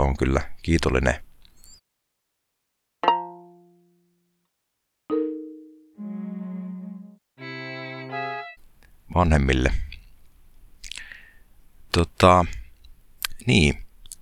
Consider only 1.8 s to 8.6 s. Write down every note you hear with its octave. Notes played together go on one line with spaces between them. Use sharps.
F3 A#5
D#4 A4 A#4
F#3 G#3
C3 E4 C#7
G#4 E5 F5 G#5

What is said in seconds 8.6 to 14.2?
vanhemmille. Tota, niin,